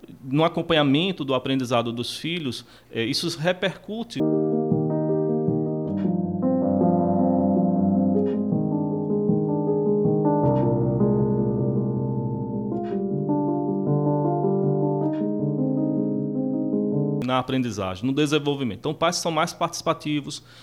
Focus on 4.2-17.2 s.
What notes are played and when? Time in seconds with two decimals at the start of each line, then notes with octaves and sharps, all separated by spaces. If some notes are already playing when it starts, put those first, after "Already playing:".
Already playing: D#3 A#3 D#4 G4
4.32 G4
4.52 A#3
4.71 D#3
4.90 D#4
5.09 G4
5.28 A#3
5.48 D#3
5.66 D#4
5.85 G2
6.04 F3
6.24 G2
6.42 C4
6.62 G2
6.81 F3
7.00 G2
7.19 C4
7.38 G2
7.56 F3
7.76 G2
7.95 C4
8.15 G#4
8.33 G#3
8.52 D#3
8.71 D4
8.91 G#4
9.10 G#3
9.29 D#3
9.48 D4
9.67 G#4
9.86 G#3
10.05 D#3
10.25 D4
10.43 C2
10.62 A#2
10.81 C2
11.00 G#3
11.19 C2
11.38 A#2
11.57 C2
11.77 G#3
11.96 C2
12.15 A#2
12.34 C2
12.53 G#3
12.72 F4
12.91 G3
13.11 D3
13.29 D4
13.48 F4
13.68 G3
13.87 D3
14.06 D4
14.24 F4
14.43 G3
14.63 D3
14.82 D4
15.01 D#4
15.20 G#3
15.39 D3
15.58 C4
15.77 D#4
15.96 G#3
16.15 D3
16.35 C4
16.53 D#4
16.73 G#3
16.92 D3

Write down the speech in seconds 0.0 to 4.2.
no acompanhamento do aprendizado dos filhos, é, isso repercute